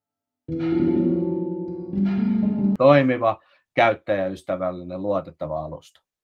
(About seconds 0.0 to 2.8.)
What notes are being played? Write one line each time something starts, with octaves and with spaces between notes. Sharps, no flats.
E3
F3
F#3
F3
F#3
G3
A3
G#3
G3